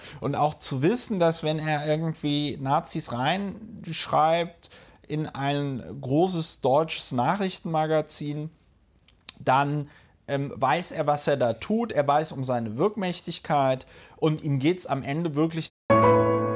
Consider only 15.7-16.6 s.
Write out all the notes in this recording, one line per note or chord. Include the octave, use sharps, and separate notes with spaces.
A2 C#5 C#6
B4 B5